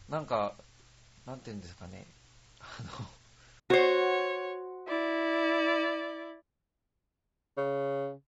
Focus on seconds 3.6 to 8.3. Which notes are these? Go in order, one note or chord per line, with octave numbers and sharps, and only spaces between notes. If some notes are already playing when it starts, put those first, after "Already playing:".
F#4 C5 C#5
E4 D5
C#3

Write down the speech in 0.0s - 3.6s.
なんか、なんて言うんですかね、あの、